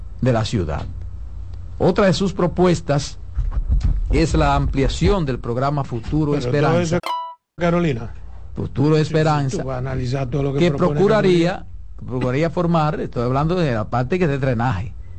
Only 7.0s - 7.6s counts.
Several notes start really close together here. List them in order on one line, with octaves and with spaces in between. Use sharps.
E5 C6 B5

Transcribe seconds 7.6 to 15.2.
Carolina. Futuro Esperanza. que, procuraría, procuraría formar, estoy hablando de la parte que es de drenaje,